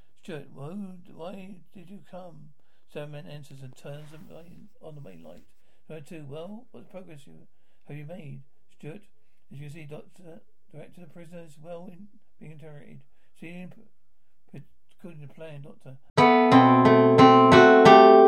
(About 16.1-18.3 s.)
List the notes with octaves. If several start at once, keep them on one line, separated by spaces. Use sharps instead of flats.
A3 B3
B2 C4
A3
A3 C4
A3 F#4
A3 G4